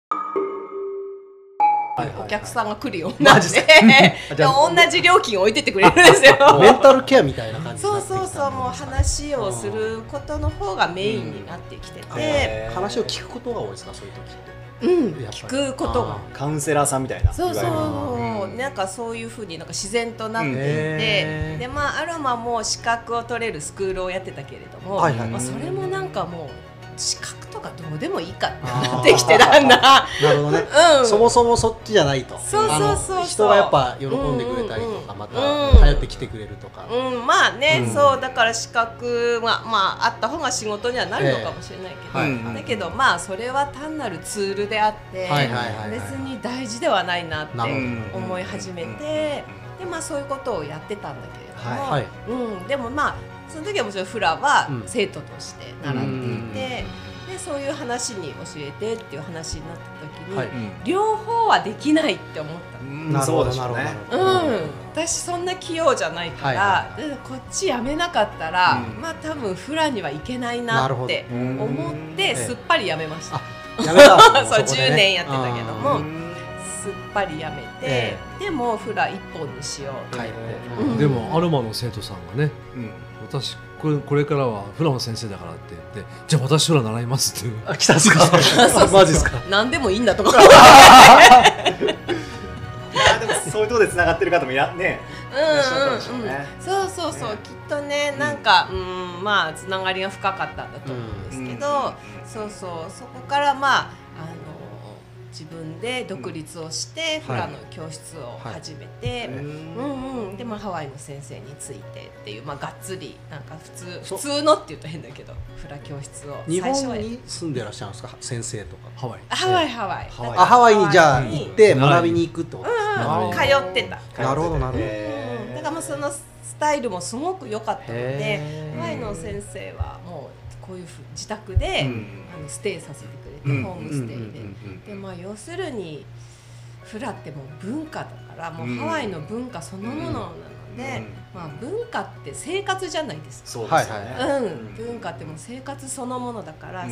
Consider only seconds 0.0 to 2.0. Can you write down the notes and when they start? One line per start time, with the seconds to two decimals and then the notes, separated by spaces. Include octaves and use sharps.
0.11 D#6
0.36 G4
1.60 G#5